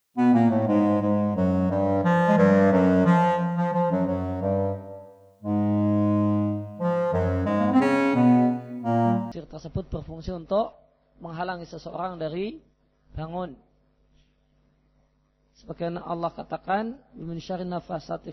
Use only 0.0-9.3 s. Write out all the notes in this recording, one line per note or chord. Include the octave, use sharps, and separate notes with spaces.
B2 B3
A#2 A#3
A2 A3
G#2 G#3
G#2 G#3
F#2 F#3
G2 G3
F3
G#3
G2 G3
F#2 F#3
F3
F3
F3
F#2 F#3
F#2 F#3
G2 G3
G#2 G#3
F3
F#2 F#3
G#2 G#3
A#3
B3
C4
C#3 C#4
B2 B3
A#2 A#3
G3